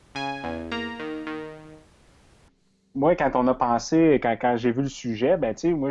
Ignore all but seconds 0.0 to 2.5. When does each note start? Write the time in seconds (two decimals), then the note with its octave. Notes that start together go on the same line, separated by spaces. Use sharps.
0.15 C#3 G#5
0.44 E2
0.72 A#3 A#5
1.00 D#3
1.27 D#3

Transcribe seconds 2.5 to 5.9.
Moi, quand on a pensé, quand, quand j'ai vu le sujet, ben, tu sais, moi,